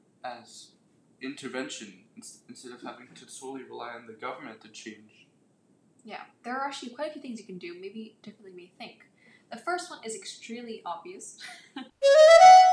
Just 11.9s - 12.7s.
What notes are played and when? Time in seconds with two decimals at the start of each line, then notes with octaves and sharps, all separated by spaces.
12.03 C#5
12.15 D#5
12.28 E5
12.40 F#5